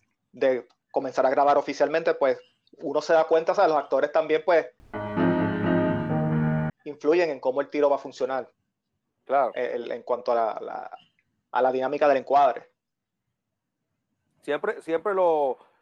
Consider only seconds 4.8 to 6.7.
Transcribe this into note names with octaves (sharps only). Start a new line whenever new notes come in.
G#2
F3 G#3 C4 D#4
G#2
F3 G#3 C4 D#4
D#2
D#3 A#3
D#2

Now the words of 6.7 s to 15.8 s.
influyen en cómo el tiro va a funcionar. Claro. Eh, en cuanto a la, a la, dinámica del encuadre. Siempre, siempre lo,